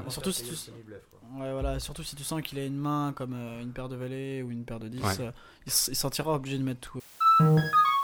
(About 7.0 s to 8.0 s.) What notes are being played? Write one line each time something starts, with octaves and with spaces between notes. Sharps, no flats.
E6
D#3
G#6
D#6
C#6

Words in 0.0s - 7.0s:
Surtout si tu- Ouais, voilà, surtout si tu sens qu'il a une main comme euh, une paire de valets ou une paire de 10, Ouais. euh, il, il se sentira obligé de mettre tout.